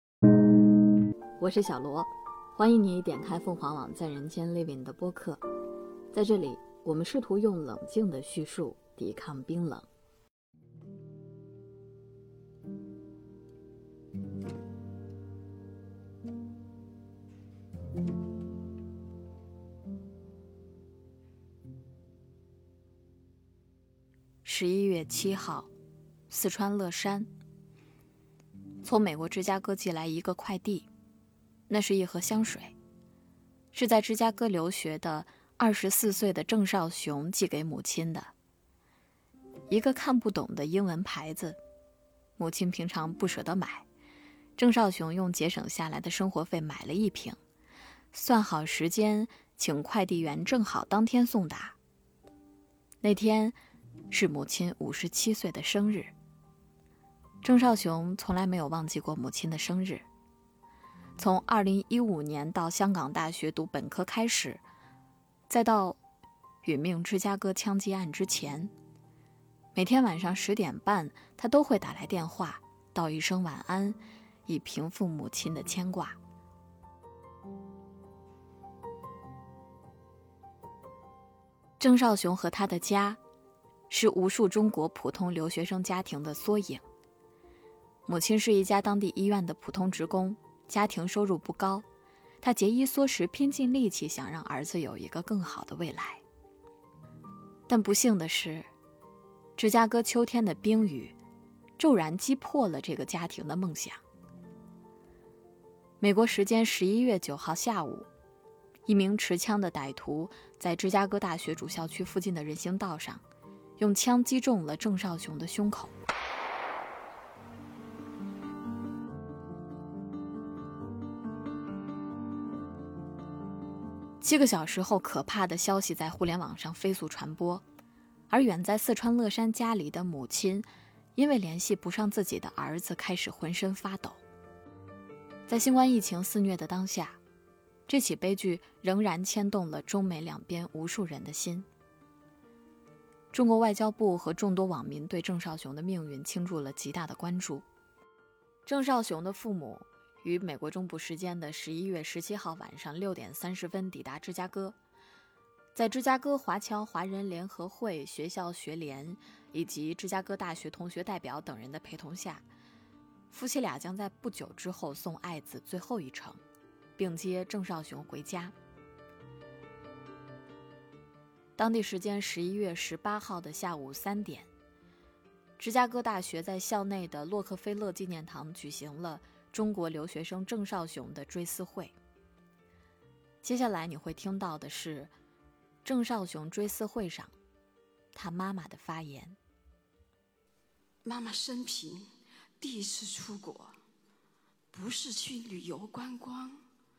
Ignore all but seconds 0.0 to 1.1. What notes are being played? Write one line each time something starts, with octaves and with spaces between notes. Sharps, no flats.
B2 G#3 D#4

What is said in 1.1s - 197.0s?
我是小罗，欢迎你点开凤凰网在人间 Living 的播客。在这里，我们试图用冷静的叙述抵抗冰冷。十一月七号，四川乐山。从美国芝加哥寄来一个快递，那是一盒香水，是在芝加哥留学的二十四岁的郑少雄寄给母亲的。一个看不懂的英文牌子，母亲平常不舍得买，郑少雄用节省下来的生活费买了一瓶，算好时间，请快递员正好当天送达。那天是母亲五十七岁的生日。郑少雄从来没有忘记过母亲的生日。从2015年到香港大学读本科开始，再到殒命芝加哥枪击案之前，每天晚上十点半，他都会打来电话道一声晚安，以平复母亲的牵挂。郑少雄和他的家，是无数中国普通留学生家庭的缩影。母亲是一家当地医院的普通职工，家庭收入不高，她节衣缩食，拼尽力气想让儿子有一个更好的未来。但不幸的是，芝加哥秋天的冰雨骤然击破了这个家庭的梦想。美国时间十一月九号下午，一名持枪的歹徒在芝加哥大学主校区附近的人行道上，用枪击中了郑少雄的胸口。七个小时后，可怕的消息在互联网上飞速传播，而远在四川乐山家里的母亲，因为联系不上自己的儿子，开始浑身发抖。在新冠疫情肆虐的当下，这起悲剧仍然牵动了中美两边无数人的心。中国外交部和众多网民对郑少雄的命运倾注了极大的关注。郑少雄的父母。于美国中部时间的十一月十七号晚上六点三十分抵达芝加哥，在芝加哥华侨华人联合会学校学联以及芝加哥大学同学代表等人的陪同下，夫妻俩将在不久之后送爱子最后一程，并接郑少雄回家。当地时间十一月十八号的下午三点，芝加哥大学在校内的洛克菲勒纪念堂举行了。中国留学生郑少雄的追思会。接下来你会听到的是郑少雄追思会上他妈妈的发言。妈妈生平第一次出国，不是去旅游观光，